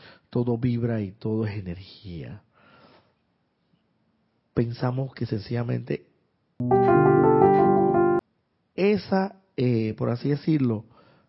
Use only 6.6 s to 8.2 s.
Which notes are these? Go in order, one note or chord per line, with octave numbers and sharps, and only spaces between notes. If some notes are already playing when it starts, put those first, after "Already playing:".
Already playing: B2
G3 G4
F4
D3
G4
D3
A4
G3 G4
F4
G3
F4
G3
F4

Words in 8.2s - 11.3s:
esa eh, por así decirlo